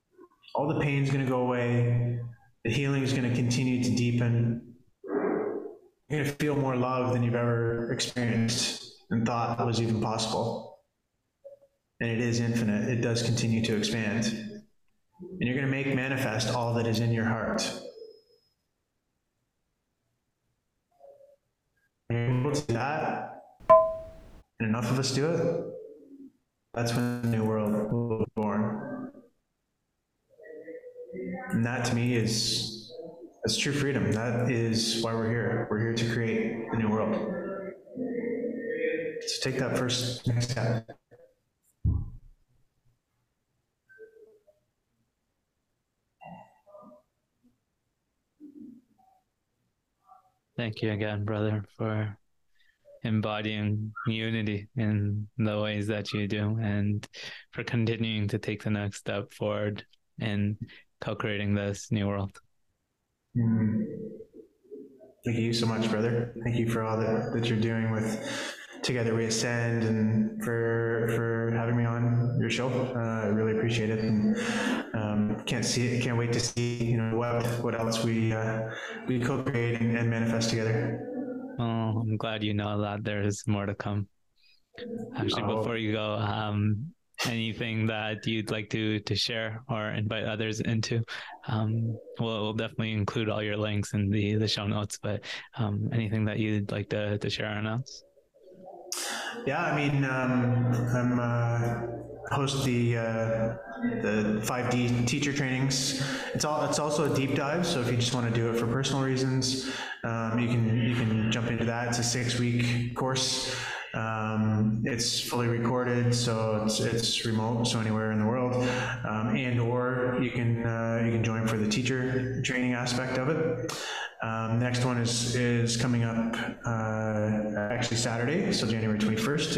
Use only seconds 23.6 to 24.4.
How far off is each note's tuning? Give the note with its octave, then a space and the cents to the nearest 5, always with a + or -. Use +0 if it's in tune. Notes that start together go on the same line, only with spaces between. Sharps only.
E5 -35 C6 -40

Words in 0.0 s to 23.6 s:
all the pain is going to go away, the healing is going to continue to deepen. You're going to feel more love than you've ever experienced and thought was even possible. And it is infinite, it does continue to expand. And you're going to make manifest all that is in your heart. able to do that,